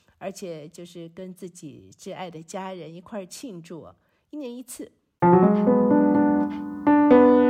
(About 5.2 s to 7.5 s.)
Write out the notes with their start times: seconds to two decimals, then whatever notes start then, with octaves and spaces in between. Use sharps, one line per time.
5.22 F3
5.33 F#3
5.42 G#3
5.67 B3
5.90 D4
6.15 D4
6.87 D4
7.11 B3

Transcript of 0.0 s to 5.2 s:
而且就是跟自己挚爱的家人一块庆祝，一年一次。